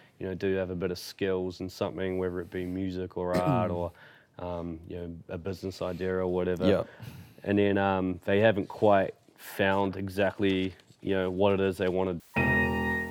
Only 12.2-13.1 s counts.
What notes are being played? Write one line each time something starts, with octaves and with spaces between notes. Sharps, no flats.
E1 A#5 D#7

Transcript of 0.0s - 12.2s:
you know do have a bit of skills in something, whether it be music or art or um, you know a business idea or whatever, and then um, they haven't quite found exactly you know what it is they want